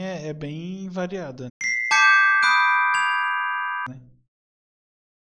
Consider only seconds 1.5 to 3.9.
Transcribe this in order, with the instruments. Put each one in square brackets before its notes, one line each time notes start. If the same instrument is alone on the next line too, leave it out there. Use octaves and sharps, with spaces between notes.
[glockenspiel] B6 C7
A5 D6 G6 G#6 B6 C#7
B5 D#6 F#6 D7
G#6 F7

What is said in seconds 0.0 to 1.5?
é, é bem variada,